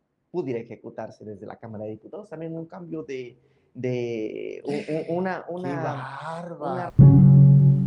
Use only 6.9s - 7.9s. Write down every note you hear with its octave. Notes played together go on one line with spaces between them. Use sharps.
C#3 F#3 C#4